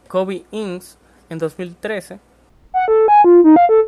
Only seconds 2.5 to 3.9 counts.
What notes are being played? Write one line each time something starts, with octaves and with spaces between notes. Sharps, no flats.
F#5
A4
G#5
F4
D#4
F5
A4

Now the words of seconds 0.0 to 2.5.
Kobe Inc. en 2013